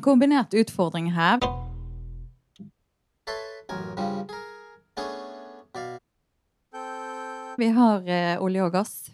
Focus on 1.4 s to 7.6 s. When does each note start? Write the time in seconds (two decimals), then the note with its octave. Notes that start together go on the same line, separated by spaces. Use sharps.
1.42 E1 B3 B4 C5
3.27 A4 B4 C#5 E5 A5 C6
3.69 A1 F#2 A#4 G#5
3.97 G2 C#3 F3 G3
4.29 G#4 A#4
4.97 A3 B3 C#4 D4 G#4 C#5
5.75 B2 D5 F5
6.74 C4 A4 G5 G6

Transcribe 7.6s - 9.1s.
Vi har eh, olje og gass